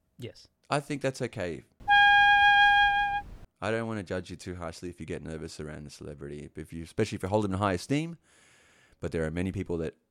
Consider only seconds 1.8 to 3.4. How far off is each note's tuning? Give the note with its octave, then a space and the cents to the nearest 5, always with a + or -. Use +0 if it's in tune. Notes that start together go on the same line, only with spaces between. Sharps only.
G#5 -35